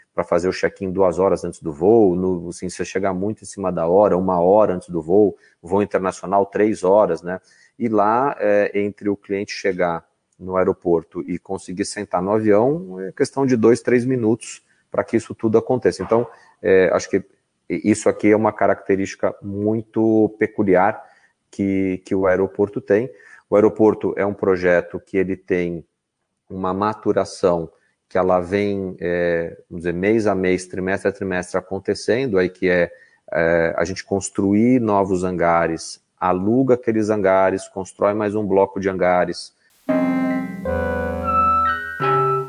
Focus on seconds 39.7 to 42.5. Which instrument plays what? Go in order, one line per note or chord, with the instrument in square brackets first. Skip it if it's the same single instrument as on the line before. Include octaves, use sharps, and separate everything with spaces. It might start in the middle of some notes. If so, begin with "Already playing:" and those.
[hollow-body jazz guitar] C2 F2 C#4 [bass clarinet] C4 [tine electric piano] D#5
[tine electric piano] B6
[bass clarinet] E2 [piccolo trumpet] B4 [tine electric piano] C5
[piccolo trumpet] E6
[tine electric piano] F#6 G6 A#6
[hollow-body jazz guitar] C#3 G4 G#5 [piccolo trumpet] E6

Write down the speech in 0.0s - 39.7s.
para fazer o check-in duas horas antes do voo, no, assim, você chegar muito em cima da hora, uma hora antes do voo, voo internacional três horas, né? E lá, é, entre o cliente chegar no aeroporto e conseguir sentar no avião, é questão de dois, três minutos para que isso tudo aconteça. Então, é, acho que isso aqui é uma característica muito peculiar que, que o aeroporto tem. O aeroporto é um projeto que ele tem uma maturação que ela vem, é, vamos dizer, mês a mês, trimestre a trimestre acontecendo, aí que é, é a gente construir novos hangares, aluga aqueles hangares, constrói mais um bloco de hangares,